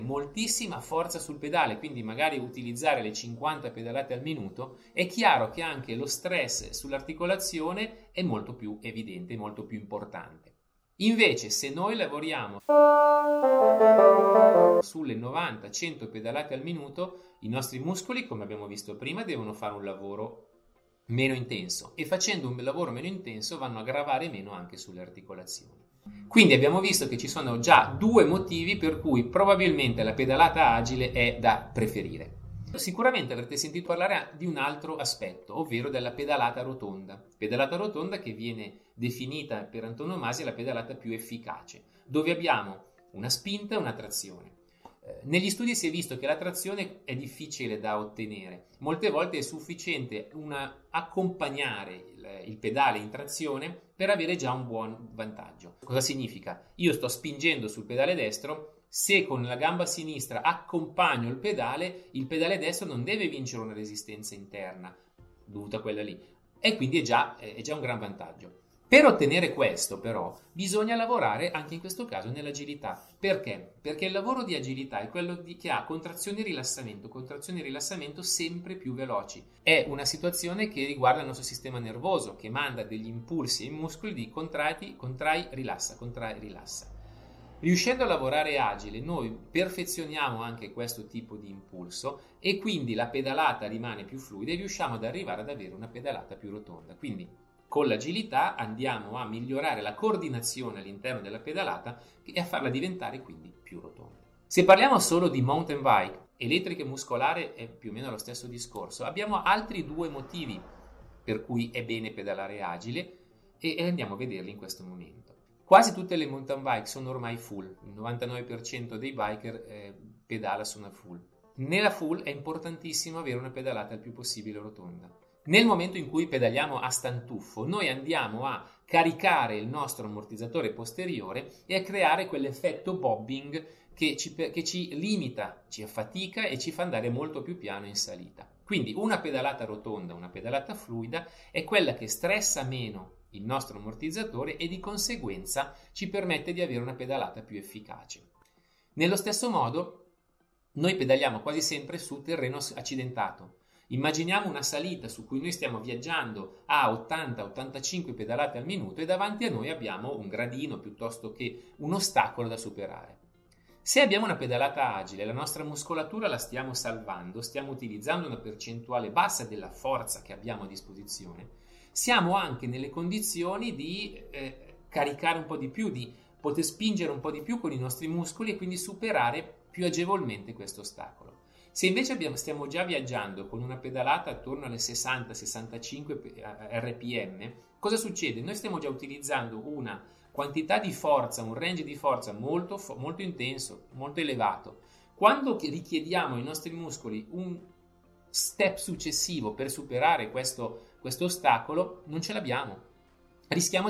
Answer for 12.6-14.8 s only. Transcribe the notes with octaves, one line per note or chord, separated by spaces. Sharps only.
D4
C4
A3
A3
G3
G3
A3
F3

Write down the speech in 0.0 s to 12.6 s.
moltissima forza sul pedale, quindi magari utilizzare le 50 pedalate al minuto, è chiaro che anche lo stress sull'articolazione è molto più evidente, molto più importante. Invece, se noi lavoriamo